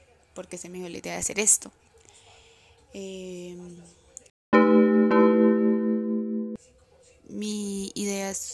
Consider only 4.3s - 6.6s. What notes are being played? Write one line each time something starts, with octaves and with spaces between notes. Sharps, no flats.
A3 D#4 G4 B4
A3 E4 G4 B4